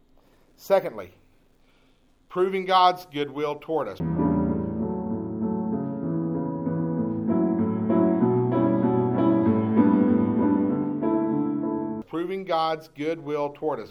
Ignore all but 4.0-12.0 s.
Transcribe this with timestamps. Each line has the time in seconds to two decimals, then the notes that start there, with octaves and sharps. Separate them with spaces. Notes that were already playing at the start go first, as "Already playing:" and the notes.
Already playing: E2 C#3 G3
4.17 C#3 G3 D4
4.47 A2
4.79 F#3 A3
5.10 A2
5.41 F#3 A3
5.72 C#3
6.03 E3 B3
6.34 C#3
6.66 E3 B3
6.97 A2
7.27 F#3 C#4 E4
7.58 A2
7.89 F#3 C#4 E4
8.21 B2
8.52 G3 C#4 E4
8.83 B2
9.14 G3 C#4 E4
9.46 A2
9.76 G3 B3 D4
10.08 A2
10.38 G3 B3 D4
10.69 D3
11.01 A3 E4
11.31 D3
11.63 A3 E4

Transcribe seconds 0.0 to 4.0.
Secondly, proving God's goodwill toward us.